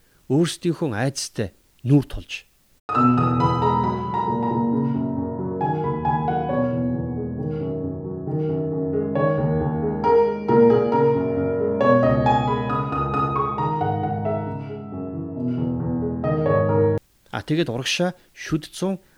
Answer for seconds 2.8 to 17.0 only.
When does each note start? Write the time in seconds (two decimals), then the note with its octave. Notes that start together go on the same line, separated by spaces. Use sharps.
2.89 D#6
2.95 B2 E6
3.17 E2 D#6
3.39 E2 B5
3.61 G#3 A#5
3.83 F#3 B5
4.06 F#3
4.14 A#5
4.28 A#2
4.43 A#5
4.51 A#2
4.72 C#3
4.94 F#2
5.17 F#2
5.39 F#3
5.61 D#3 G#5
5.83 D#2 B5
6.05 D#2 G#5
6.28 F#3 F#5
6.49 B2 C#5
6.71 E2
6.94 E2
7.17 G#3
7.38 D#3
7.60 F#2
7.83 F#2
8.05 F#3
8.27 D#3
8.48 F#2
8.71 F#2
8.93 G#3
9.15 D#3 C#5
9.38 D#2
9.60 D#2
9.82 G#3
10.04 G#3 A#4
10.26 G#3
10.48 A#2 A#4
10.70 A#2 G#4
10.92 C#3 A#4
11.15 F#2
11.36 F#2
11.60 G#3
11.81 B2 C#5
12.03 C#2 D#5
12.26 C#2 G#5
12.47 G#3 B5
12.70 C#3 D#6
12.91 C#2 D#6
13.14 C#2 D#6
13.36 G#3 C#6
13.58 D#3 A#5
13.80 G#2 F#5
14.03 G#2 F#5
14.25 G#3 E5
14.46 C#3
14.69 G#3
14.92 F#2
15.13 E3
15.36 B2
15.57 E2
15.80 E2
16.01 G#3
16.24 D#3 D#5
16.46 G#2 C#5
16.69 G#2 A#4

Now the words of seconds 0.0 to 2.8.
өөрсдийнхөө айдастай нүүр тулж